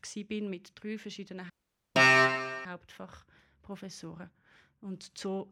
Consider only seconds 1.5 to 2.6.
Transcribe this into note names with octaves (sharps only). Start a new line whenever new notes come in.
C3